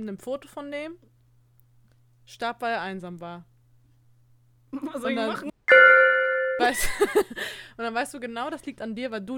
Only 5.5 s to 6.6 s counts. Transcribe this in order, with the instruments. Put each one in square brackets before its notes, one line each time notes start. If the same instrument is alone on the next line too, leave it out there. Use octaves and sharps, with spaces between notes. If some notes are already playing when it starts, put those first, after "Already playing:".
[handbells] C5 F#6 A6 C7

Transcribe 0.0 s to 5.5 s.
einem Foto von dem? Starb, weil er einsam war. Was und, dann